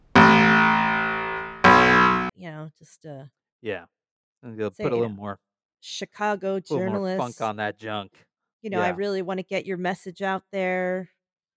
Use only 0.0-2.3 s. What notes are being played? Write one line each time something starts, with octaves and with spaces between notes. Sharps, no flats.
A1
B1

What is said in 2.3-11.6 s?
you know, just uh, Yeah. They'll Say, put a little know, more, Chicago a little more journalist. funk on that junk. you know, I really want to get your message out there.